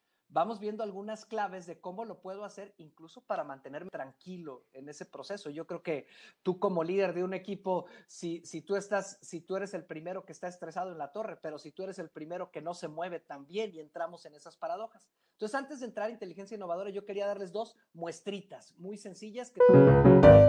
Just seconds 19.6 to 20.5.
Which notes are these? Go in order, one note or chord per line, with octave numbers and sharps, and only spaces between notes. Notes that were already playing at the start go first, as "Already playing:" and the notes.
Already playing: B4
C#3 F#3
C#2
C#3 F#3
G#1 D5